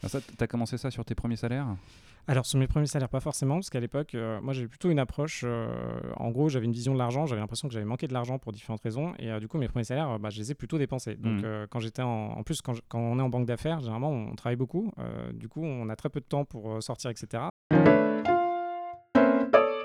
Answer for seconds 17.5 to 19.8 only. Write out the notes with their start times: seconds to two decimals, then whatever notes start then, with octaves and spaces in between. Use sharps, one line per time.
17.71 D#3 F3 C#4
17.86 A3 D4 B4 C#5 E5
18.25 F4 F5
19.15 A#3 C4 C#4 B4 C5 E5
19.53 A4 C#5 D5 D#6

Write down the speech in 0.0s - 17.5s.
Ah, tu as commencé ça sur tes premiers salaires? Alors sur mes premiers salaires, pas forcément, parce qu'à l'époque, moi j'avais plutôt une approche, en gros j'avais une vision de l'argent, j'avais l'impression que j'avais manqué de l'argent pour différentes raisons, et du coup mes premiers salaires, bah, je les ai plutôt dépensés. Donc mmh. quand j'étais en, en, plus, quand, quand, on est en banque d'affaires, généralement on travaille beaucoup, du coup on a très peu de temps pour euh, sortir, etc.